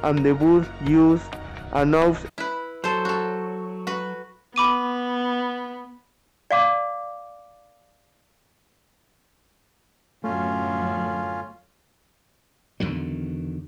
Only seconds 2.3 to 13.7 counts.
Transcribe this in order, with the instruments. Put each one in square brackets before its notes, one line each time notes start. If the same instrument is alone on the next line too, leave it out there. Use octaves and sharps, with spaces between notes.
[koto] E4 B4
[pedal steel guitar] F#3 [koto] A4 C5
[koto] F#4 A4
F#4 B4
[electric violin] B3 [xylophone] B5 D6 D#7
[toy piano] D5 F5 D6
[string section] F#2 [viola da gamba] A2 D3 B3 [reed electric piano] A3 [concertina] C#4 F4
[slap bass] E2 D3 D#3 F#3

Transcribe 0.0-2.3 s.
and the bus use announced